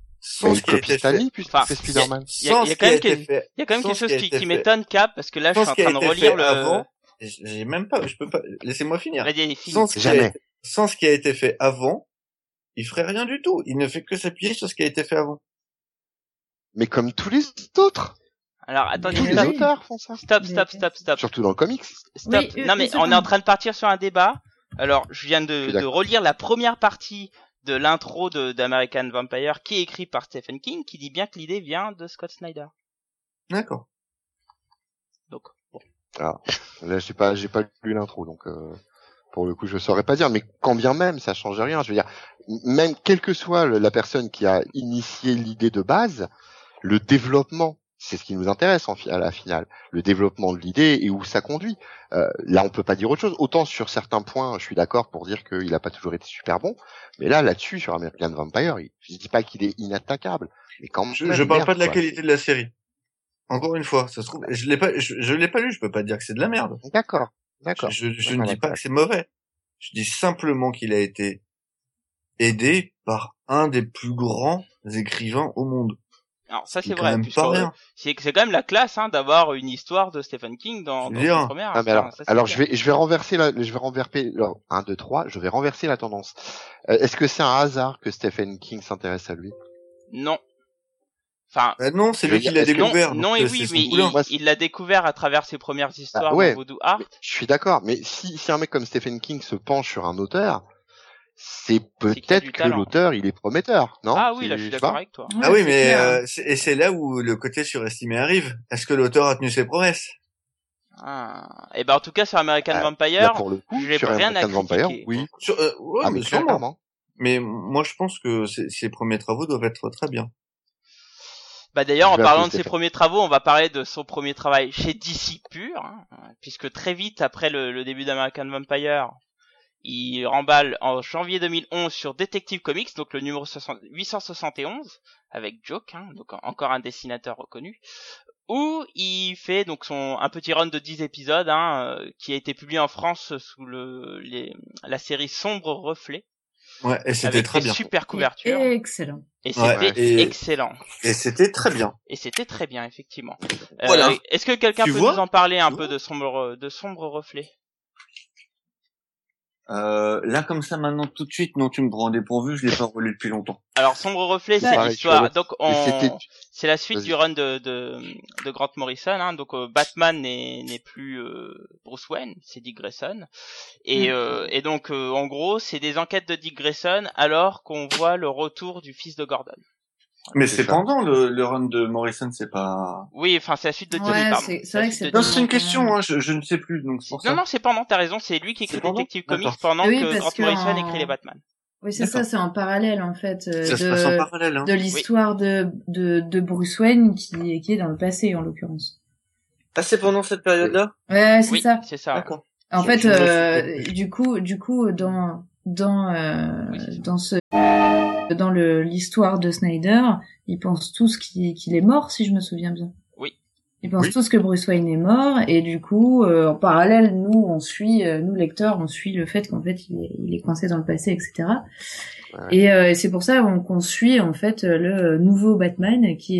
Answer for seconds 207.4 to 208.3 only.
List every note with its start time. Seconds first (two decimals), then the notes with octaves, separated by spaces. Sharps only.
207.53 G#2 D#5 F5 F#5 A5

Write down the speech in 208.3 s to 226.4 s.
dans le l'histoire de Snyder, ils pensent tous qu'il qu'il est mort, si je me souviens bien. Oui. Ils pensent Oui. tous que Bruce Wayne est mort, et du coup, euh, en parallèle, nous, on suit, euh, nous lecteurs, on suit le fait qu'en fait, il est, il est coincé dans le passé, etc. Ouais. Et, euh, et c'est pour ça qu'on suit en fait euh, le nouveau Batman, qui